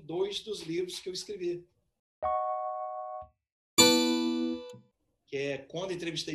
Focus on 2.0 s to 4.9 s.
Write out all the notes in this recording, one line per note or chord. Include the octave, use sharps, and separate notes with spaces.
D#5 F#5 C#6
B3 E4 B4 A5 D6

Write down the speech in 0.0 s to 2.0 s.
dois dos livros que eu escrevi,